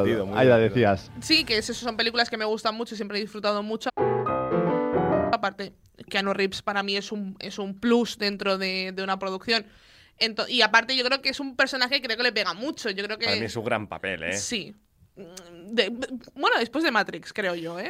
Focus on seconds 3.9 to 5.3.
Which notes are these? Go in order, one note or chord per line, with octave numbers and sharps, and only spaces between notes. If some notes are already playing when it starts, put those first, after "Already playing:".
B2 A3 B3 G4 G#4
C2 C5 D#6
E3 F3 A3
B3 D4 A4
F1 E3 F#3 G#4 F#5
E1 F#2 G3 D4 F4 D#5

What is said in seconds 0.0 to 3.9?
divertido, muy Ahí la decías. Sí, que es eso, son películas que me gustan mucho, siempre he disfrutado mucho.